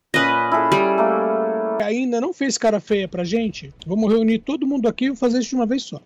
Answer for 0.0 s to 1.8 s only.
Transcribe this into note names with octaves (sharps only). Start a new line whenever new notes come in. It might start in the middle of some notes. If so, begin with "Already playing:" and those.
A#2 C#4 B4 D#5
E4 G#4 A4
G3
A3 A#3 A4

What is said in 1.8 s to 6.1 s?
ainda não fez cara feia pra gente? Vamos reunir todo mundo aqui e fazer isso de uma vez só.